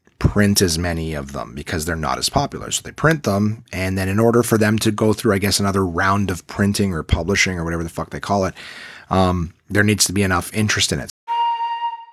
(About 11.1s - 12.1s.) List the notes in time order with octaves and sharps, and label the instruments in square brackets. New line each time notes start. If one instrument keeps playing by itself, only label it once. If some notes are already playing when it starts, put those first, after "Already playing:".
[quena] A#5